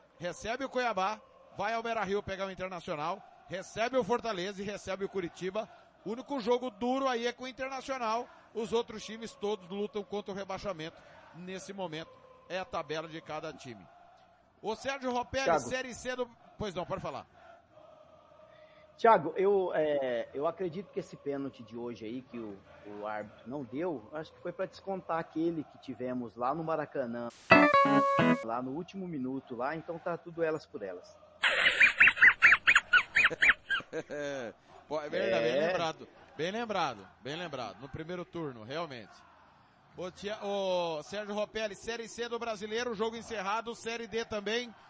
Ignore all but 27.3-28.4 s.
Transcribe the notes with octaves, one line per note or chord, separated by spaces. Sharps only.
F#3 B3 D4 E5
D5
C#5
D3 G#3 C#4
E3 G#3 B3